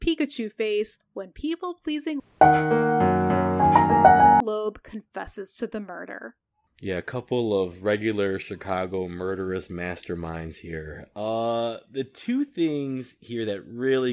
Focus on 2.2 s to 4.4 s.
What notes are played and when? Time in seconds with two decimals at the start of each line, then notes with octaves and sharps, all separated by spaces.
2.41 D#3 F#5
2.71 A#3
3.00 F#2
3.30 F#2
3.60 D#3 G#5
3.76 A#5
3.90 A#3 G#5
4.05 F#5
4.20 G#5